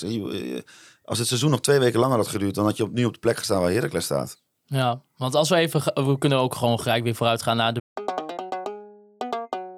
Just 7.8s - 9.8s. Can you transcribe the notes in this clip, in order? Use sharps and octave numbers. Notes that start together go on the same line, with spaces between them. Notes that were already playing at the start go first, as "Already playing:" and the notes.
G#3
F#3
D#3
F3
F#3
F#3
G#3
B3
A#3
F#3